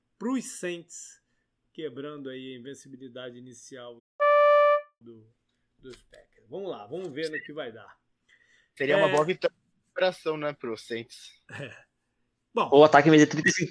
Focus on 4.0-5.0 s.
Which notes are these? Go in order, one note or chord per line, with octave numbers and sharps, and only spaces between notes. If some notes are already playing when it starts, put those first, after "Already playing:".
D5